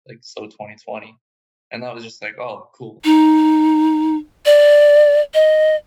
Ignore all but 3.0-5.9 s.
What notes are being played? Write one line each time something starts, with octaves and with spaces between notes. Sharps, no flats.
D#4
D5
D#5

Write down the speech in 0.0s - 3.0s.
like so 2020. And that was just like, oh, cool.